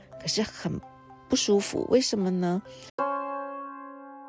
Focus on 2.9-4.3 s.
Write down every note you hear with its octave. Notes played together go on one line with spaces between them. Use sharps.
C#4 C5 C6